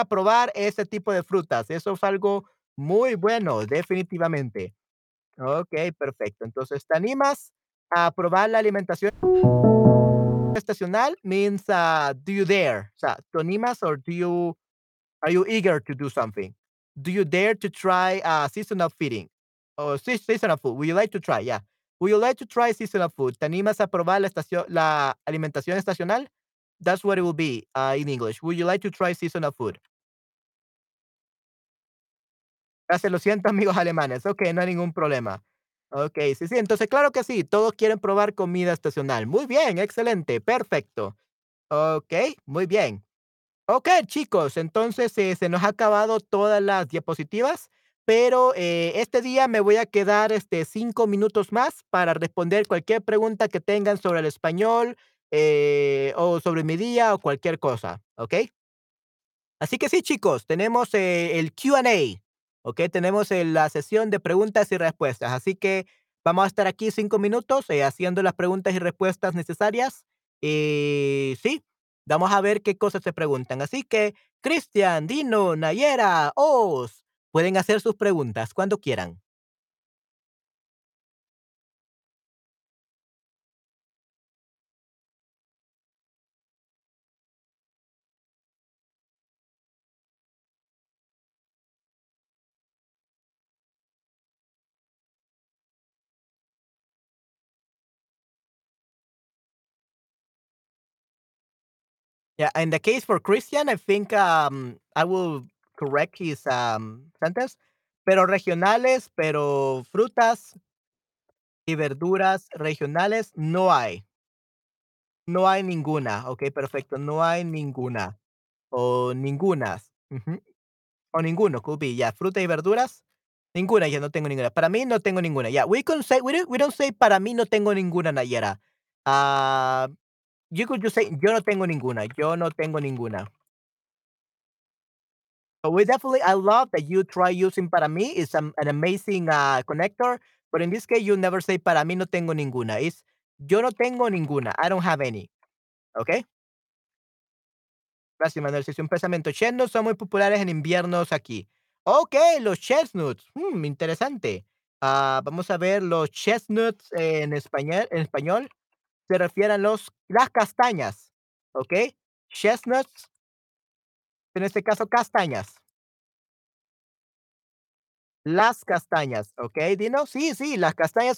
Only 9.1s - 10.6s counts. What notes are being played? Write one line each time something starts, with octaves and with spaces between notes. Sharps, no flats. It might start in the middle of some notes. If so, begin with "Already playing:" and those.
F#4
B2
A3
B2